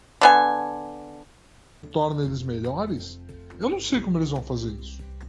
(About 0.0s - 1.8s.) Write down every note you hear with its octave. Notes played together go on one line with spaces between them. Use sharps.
D3 B3 G#5